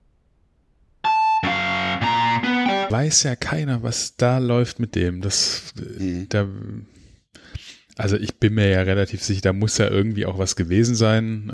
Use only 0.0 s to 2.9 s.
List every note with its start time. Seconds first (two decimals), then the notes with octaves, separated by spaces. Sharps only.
1.05 A5
1.43 F#2 F5
2.01 A#2 A#5
2.44 B3
2.66 D5 G5